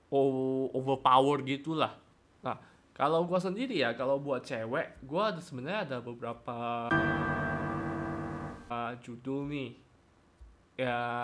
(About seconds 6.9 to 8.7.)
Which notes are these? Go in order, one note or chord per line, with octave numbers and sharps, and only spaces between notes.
G1 D#2 E4 D6 G6